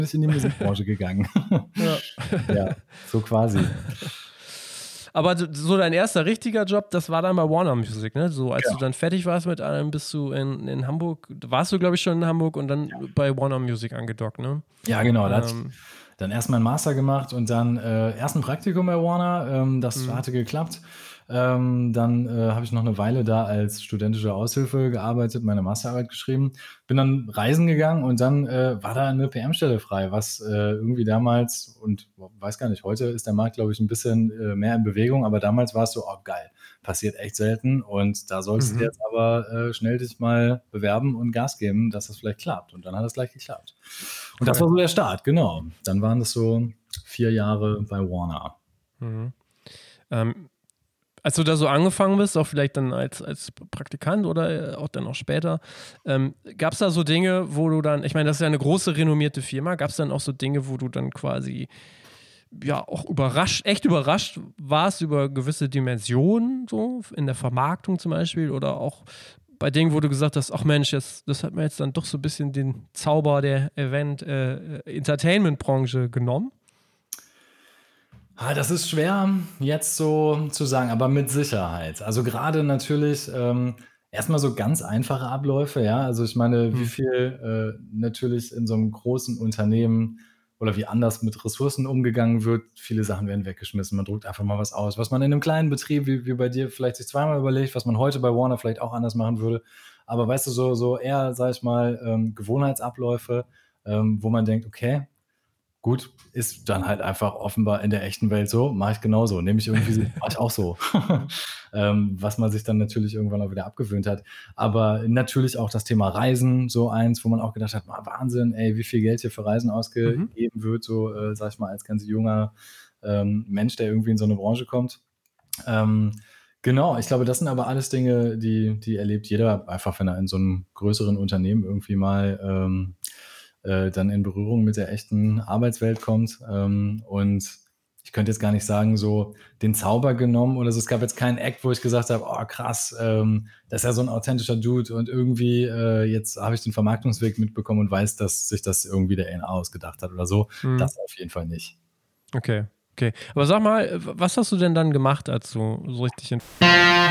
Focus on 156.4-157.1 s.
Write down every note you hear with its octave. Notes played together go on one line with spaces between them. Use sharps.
F3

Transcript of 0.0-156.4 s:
ich in die Musikbranche gegangen. ja. ja, so quasi. Aber so dein erster richtiger Job, das war dann bei Warner Music, ne? So als ja. du dann fertig warst mit allem, bist du in, in Hamburg, warst du glaube ich schon in Hamburg und dann ja. bei Warner Music angedockt, ne? Ja, genau. Ähm, dann erst mein Master gemacht und dann äh, erst ein Praktikum bei Warner. Ähm, das mhm. hatte geklappt. Ähm, dann äh, habe ich noch eine Weile da als studentische Aushilfe gearbeitet, meine Masterarbeit geschrieben, bin dann reisen gegangen und dann äh, war da eine PM-Stelle frei, was äh, irgendwie damals und weiß gar nicht, heute ist der Markt, glaube ich, ein bisschen äh, mehr in Bewegung, aber damals war es so, oh geil, passiert echt selten und da sollst mhm. du jetzt aber äh, schnell dich mal bewerben und Gas geben, dass das vielleicht klappt. Und dann hat es gleich geklappt. Und das war so der Start, genau. Dann waren es so vier Jahre bei Warner. Mhm. Ähm, als du da so angefangen bist, auch vielleicht dann als, als Praktikant oder äh, auch dann auch später, ähm, gab es da so Dinge, wo du dann, ich meine, das ist ja eine große renommierte Firma, gab es dann auch so Dinge, wo du dann quasi ja auch überrascht, echt überrascht warst über gewisse Dimensionen, so in der Vermarktung zum Beispiel oder auch bei Dingen, wo du gesagt hast, ach Mensch, jetzt, das hat mir jetzt dann doch so ein bisschen den Zauber der Event-Entertainment-Branche äh, genommen? Ah, das ist schwer jetzt so zu sagen, aber mit Sicherheit. Also gerade natürlich ähm, erstmal so ganz einfache Abläufe, ja. Also ich meine, wie hm. viel äh, natürlich in so einem großen Unternehmen oder wie anders mit Ressourcen umgegangen wird. Viele Sachen werden weggeschmissen. Man druckt einfach mal was aus, was man in einem kleinen Betrieb wie, wie bei dir vielleicht sich zweimal überlegt, was man heute bei Warner vielleicht auch anders machen würde. Aber weißt du, so, so eher, sag ich mal, ähm, Gewohnheitsabläufe, ähm, wo man denkt, okay, Gut, ist dann halt einfach offenbar in der echten Welt so, mache ich genauso, nehme ich irgendwie, mache ich auch so. ähm, was man sich dann natürlich irgendwann auch wieder abgewöhnt hat. Aber natürlich auch das Thema Reisen, so eins, wo man auch gedacht hat, Wahnsinn, ey, wie viel Geld hier für Reisen ausgegeben mhm. wird, so, äh, sag ich mal, als ganz junger ähm, Mensch, der irgendwie in so eine Branche kommt. Ähm, Genau, ich glaube, das sind aber alles Dinge, die, die erlebt jeder, einfach wenn er in so einem größeren Unternehmen irgendwie mal ähm, äh, dann in Berührung mit der echten Arbeitswelt kommt. Ähm, und ich könnte jetzt gar nicht sagen, so den Zauber genommen oder so. Es gab jetzt keinen Act, wo ich gesagt habe, oh krass, ähm, das ist ja so ein authentischer Dude und irgendwie äh, jetzt habe ich den Vermarktungsweg mitbekommen und weiß, dass sich das irgendwie der NA ausgedacht hat oder so. Mhm. Das auf jeden Fall nicht. Okay. Okay, aber sag mal, was hast du denn dann gemacht, als du so richtig in